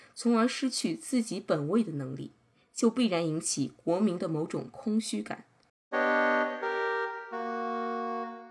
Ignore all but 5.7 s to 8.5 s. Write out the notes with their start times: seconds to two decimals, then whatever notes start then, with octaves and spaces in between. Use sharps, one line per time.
5.93 B3 D4 G4 C#5 D#5
6.62 G4 A#4
7.32 A#3 F#4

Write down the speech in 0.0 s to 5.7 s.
从而失去自己本位的能力，就必然引起国民的某种空虚感。